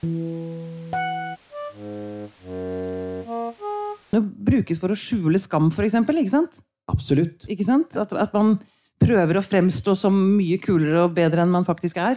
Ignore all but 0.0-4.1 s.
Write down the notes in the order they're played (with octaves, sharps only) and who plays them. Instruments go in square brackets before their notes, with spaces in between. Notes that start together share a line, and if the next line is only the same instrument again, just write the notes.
[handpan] E3
F#5
[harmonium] D5
G#2
F#2
A#3
G#4